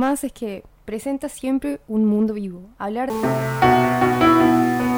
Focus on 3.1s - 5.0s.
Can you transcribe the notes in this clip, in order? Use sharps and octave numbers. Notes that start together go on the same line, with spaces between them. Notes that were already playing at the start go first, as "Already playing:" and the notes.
Already playing: A3
C3
B2 F#4
B2 F#4
E4
B2
B3